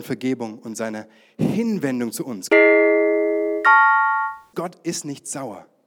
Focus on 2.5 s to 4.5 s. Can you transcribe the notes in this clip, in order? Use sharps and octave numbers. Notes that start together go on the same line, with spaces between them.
E4 G#4 D#5 B6 C7
A5 C#6 F6 A#6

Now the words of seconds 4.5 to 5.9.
Gott ist nicht sauer.